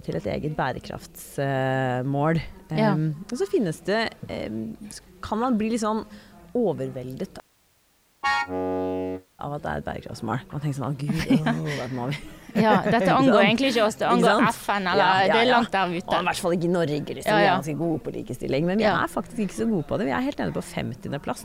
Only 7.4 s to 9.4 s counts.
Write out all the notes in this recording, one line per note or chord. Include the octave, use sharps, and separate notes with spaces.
G#5 A#5 C#6 F6
F#2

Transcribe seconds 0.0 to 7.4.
det til et eget bærekraftsmål. Ja. Um, og så finnes det um, Kan man bli litt sånn overveldet